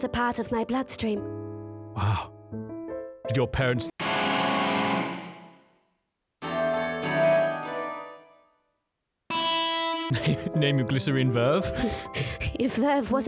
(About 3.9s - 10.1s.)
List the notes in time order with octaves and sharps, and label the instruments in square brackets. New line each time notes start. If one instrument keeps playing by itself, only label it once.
[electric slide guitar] F3 F#3 G#3 C#4 D4 E4
[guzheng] E2 D4 G4 A4 G5 A#5
A4 C#5
D#3 F#3 G3 D4 E4 C#5
D4 D#5 G5 G#5
D#4 B4 D5
[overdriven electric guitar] E4